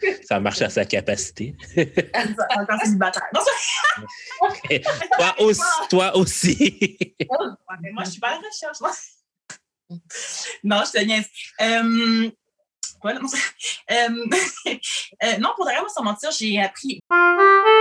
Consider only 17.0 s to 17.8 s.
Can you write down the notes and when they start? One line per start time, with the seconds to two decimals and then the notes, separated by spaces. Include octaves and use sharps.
17.11 F4
17.38 G4
17.65 A4